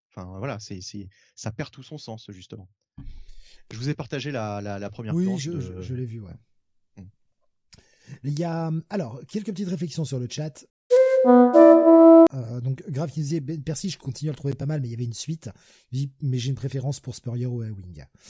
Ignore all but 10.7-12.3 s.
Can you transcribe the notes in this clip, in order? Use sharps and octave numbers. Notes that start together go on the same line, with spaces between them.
B4
C5
B3
E4 D5
E4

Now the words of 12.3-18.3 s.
Euh, donc Grave qui disait ben, Percy, je continue à le trouver pas mal, mais il y avait une suite. mais j'ai une préférence pour Spurrier ou Wing.